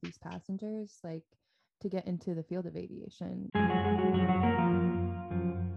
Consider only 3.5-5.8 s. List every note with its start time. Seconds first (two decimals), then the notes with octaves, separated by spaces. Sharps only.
3.55 F#2 F3 G#3 G#4
3.70 F#3 F#4
3.84 G#3 G#4
3.98 F#3 F#4
4.13 F#2 F3 F#3 F#4
4.29 F#3 F#4
4.43 A#3 A#4
4.58 F3 F4
4.72 F#2 F3
5.31 F#2 F3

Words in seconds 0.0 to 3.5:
these passengers. Like to get into the field of aviation.